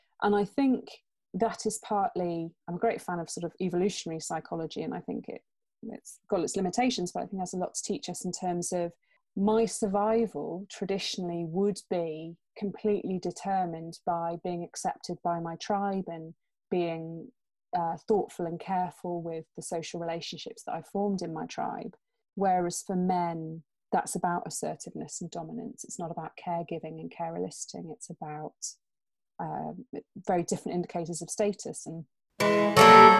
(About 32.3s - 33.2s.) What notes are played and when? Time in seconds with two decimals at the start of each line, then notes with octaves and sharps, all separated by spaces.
32.40 E3 G#3
32.77 F#3 G3 A#3 A4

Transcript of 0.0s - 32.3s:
And I think that is partly I'm a great fan of sort of evolutionary psychology, and I think it it's got its limitations, but I think it has a lot to teach us in terms of my survival traditionally would be completely determined by being accepted by my tribe and being uh, thoughtful and careful with the social relationships that I formed in my tribe. Whereas for men, that's about assertiveness and dominance. It's not about caregiving and care eliciting. It's about uh, very different indicators of status. And